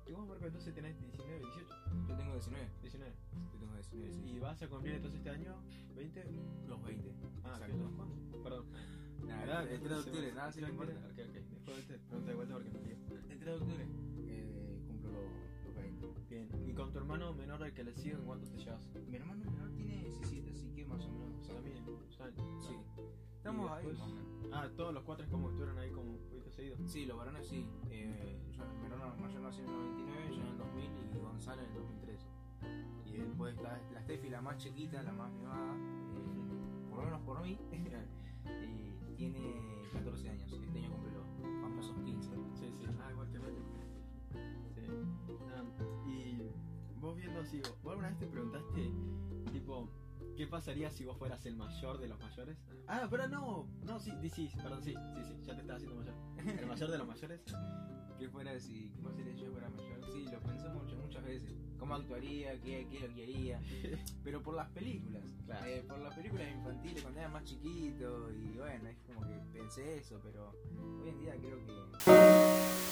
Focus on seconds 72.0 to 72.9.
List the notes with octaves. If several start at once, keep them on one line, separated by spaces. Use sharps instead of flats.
F#3 D#4